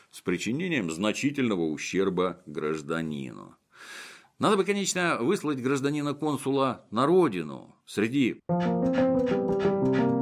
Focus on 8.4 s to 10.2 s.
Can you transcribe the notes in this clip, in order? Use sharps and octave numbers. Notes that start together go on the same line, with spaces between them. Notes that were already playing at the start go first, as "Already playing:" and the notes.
F3
A#3
C4
C4
B3
G3
G3
G3
C3
A#3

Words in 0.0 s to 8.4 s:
с причинением значительного ущерба гражданину. Надо бы, конечно, выслать гражданина-консула на родину. Среди